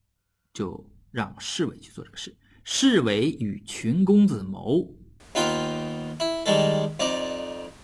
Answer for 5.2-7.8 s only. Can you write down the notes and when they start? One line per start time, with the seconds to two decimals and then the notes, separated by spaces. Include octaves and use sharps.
5.35 D#2 B3 D#4 F4 G5
6.20 E4
6.46 D#3 G3 G#3 A4
7.00 F2 D#4 D5